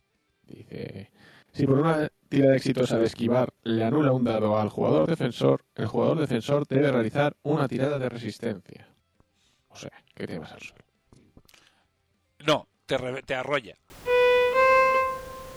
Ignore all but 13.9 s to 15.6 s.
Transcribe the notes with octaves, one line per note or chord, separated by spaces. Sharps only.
B4
C5